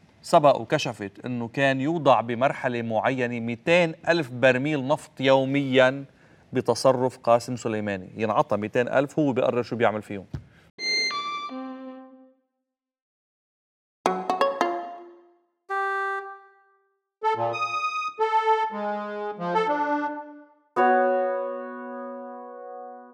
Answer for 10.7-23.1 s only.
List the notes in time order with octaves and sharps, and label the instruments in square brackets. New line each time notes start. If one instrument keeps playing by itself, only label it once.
[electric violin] C7
D6
C4
[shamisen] F#3
F#4
C#5
F4
[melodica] G4
[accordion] A4
A#2
D#6
A4
G#3
F3
A4
D4
[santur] B3 F#4 C#5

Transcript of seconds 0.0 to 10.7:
سبق وكشفت إنه كان يوضع بمرحلة معينة 200 ألف برميل نفط يوميا بتصرف قاسم سليماني. ينعطى 200 ألف هو بيقرر شو بيعمل فيهم.